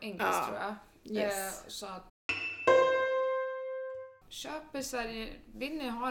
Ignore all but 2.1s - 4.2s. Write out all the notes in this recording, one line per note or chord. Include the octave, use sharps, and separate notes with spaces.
E7
C5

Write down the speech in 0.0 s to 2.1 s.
engelskt Ja. tror jag. Yes. Eh, sa att